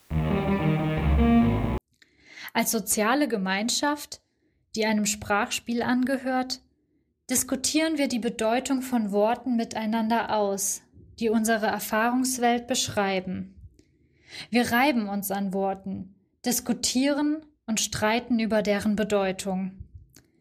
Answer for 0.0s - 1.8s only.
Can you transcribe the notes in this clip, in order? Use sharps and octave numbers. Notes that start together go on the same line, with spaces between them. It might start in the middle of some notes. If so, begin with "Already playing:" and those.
D#2
G3
G3
D#3
D#3
C#2
A#3
G#1
B1